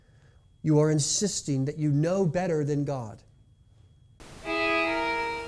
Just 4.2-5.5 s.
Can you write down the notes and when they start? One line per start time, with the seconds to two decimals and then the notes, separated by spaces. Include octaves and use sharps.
4.44 E4 G#4
4.87 A#4